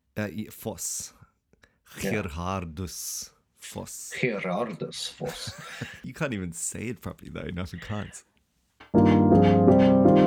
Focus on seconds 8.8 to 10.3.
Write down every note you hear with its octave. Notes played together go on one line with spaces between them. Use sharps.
G2 D#3 A#3 F4
G2 F3 C4 F4 G#4
C3 G3 C4 G4
D#3 G3 C4 F4